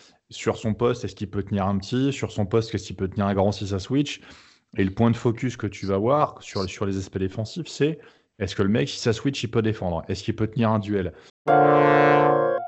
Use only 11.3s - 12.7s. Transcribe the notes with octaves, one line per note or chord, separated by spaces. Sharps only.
A#2 D3 C5 C#5 F5 F#5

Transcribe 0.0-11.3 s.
sur son poste, est-ce qu'il peut tenir un petit? Sur son poste, est-ce qu'il peut tenir un grand si ça switch? Et le point de focus que tu vas voir sur, sur les aspects défensifs, c'est est-ce que le mec, si ça switch, il peut défendre? Est-ce qu'il peut tenir un duel?